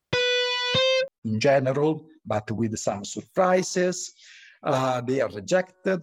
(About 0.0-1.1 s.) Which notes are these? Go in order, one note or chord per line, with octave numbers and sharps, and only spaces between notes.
B4
C5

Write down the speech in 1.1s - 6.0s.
in general, but with some surprises. Uh, they are rejected.